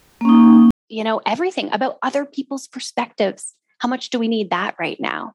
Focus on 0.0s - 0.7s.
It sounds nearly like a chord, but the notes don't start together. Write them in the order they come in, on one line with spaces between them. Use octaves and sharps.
A#3 C#4 D#4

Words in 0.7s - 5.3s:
you know everything about other people's perspectives. How much do we need that right now?